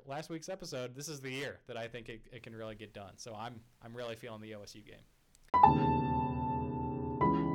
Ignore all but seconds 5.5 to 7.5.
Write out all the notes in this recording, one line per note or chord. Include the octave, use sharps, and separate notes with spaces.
B5
E1 D#2 C#3 A5
C#2 C#3 E3 B5